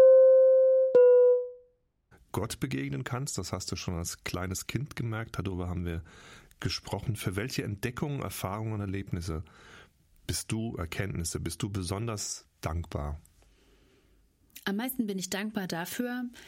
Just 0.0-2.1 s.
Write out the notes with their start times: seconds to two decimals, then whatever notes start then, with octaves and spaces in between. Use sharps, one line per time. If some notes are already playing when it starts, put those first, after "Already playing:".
Already playing: C5
0.95 B4